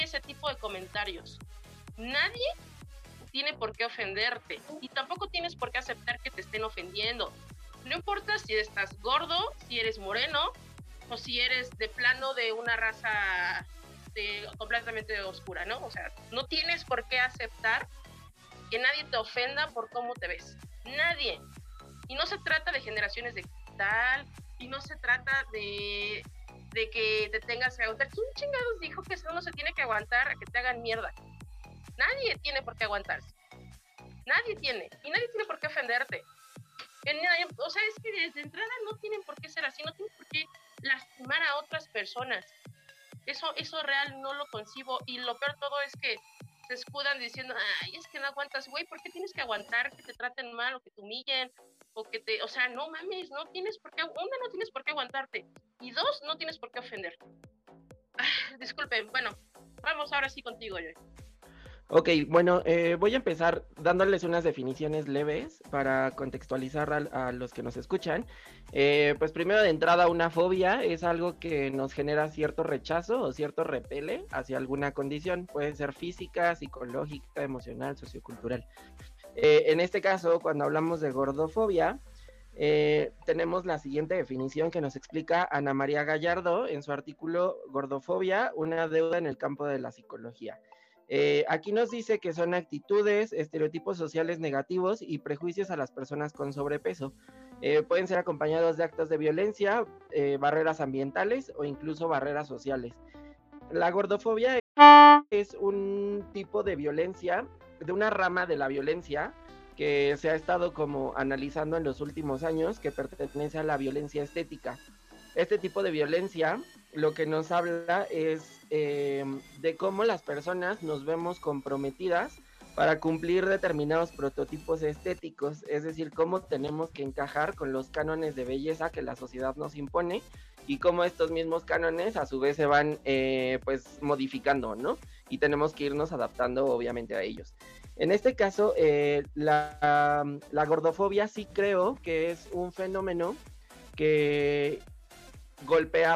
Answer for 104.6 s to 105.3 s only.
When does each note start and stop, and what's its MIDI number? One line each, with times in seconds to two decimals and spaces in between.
104.80 105.14 62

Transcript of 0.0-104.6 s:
ese tipo de comentarios. Nadie tiene por qué ofenderte y tampoco tienes por qué aceptar que te estén ofendiendo. No importa si estás gordo, si eres moreno o si eres de plano de una raza completamente oscura, ¿no? O sea, no tienes por qué aceptar que nadie te ofenda por cómo te ves. Nadie. Y no se trata de generaciones de tal, y no se trata de, de que te tengas que aguantar. ¿Quién chingados dijo que uno se tiene que aguantar a que te hagan mierda? Nadie tiene por qué aguantarse. Nadie tiene. Y nadie tiene por qué ofenderte. O sea, es que desde entrada no tienen por qué ser así, no tienen por qué lastimar a otras personas. Eso, eso real no lo concibo y lo peor todo es que se escudan diciendo, ay, es que no aguantas, güey, ¿por qué tienes que aguantar que te traten mal o que te humillen o que te, o sea, no mames, no tienes por qué, una, no tienes por qué aguantarte y dos, no tienes por qué ofender. disculpen, bueno, vamos ahora sí contigo, yo. Ok, bueno, eh, voy a empezar dándoles unas definiciones leves para contextualizar a, los que nos escuchan. Eh, pues primero de entrada, una fobia es algo que nos genera cierto rechazo o cierto repele hacia alguna condición. Puede ser física, psicológica, emocional, sociocultural. Eh, en este caso, cuando hablamos de gordofobia, tenemos la siguiente definición que nos explica Ana María Gallardo en su artículo Gordofobia, una deuda en el campo de la psicología. Eh, aquí nos dice que son actitudes, estereotipos sociales negativos y prejuicios a las personas con sobrepeso. Eh, pueden ser acompañados de actos de violencia, eh, barreras ambientales o incluso barreras sociales. La gordofobia